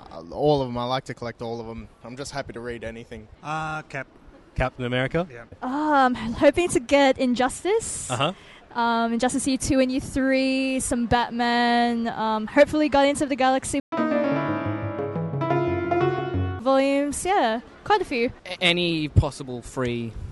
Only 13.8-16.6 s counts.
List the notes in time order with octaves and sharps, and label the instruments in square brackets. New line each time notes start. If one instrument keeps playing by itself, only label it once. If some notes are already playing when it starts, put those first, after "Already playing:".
[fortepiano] E4
[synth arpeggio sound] A#3 [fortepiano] D#4
[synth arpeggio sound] A#3 [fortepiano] D4
[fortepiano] C#4
[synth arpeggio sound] D3 [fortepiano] E4
[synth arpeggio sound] G#2
G#2
G#2
C#3
E3
C#3
[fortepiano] E4
[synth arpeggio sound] C#3 [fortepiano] F4
[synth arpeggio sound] F#2
F#2
[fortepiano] F4
[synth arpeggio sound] C#3 [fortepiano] F#4
[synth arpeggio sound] C#3
F#2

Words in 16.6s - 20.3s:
volumes. Yeah, quite a few. A- any possible free